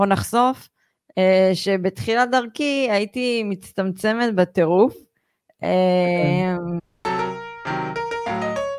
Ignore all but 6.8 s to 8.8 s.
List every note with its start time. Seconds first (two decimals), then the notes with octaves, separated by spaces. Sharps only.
7.05 C3 F#3 A4
7.19 A#4
7.65 C3 D#3 F#3
7.96 A#4
8.11 A#4
8.26 A2 F#3 F5
8.42 D#5
8.56 C#5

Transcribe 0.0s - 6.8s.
נחשוף, אה, שבתחילת דרכי הייתי מצטמצמת בטירוף. אה,